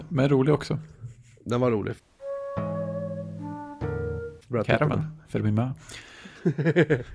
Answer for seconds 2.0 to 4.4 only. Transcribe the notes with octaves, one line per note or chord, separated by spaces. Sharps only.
C#5
G#2 E3 G#3
D4
E2 A2 D3 A#4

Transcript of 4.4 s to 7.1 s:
Var Caravan, Fermi med. med.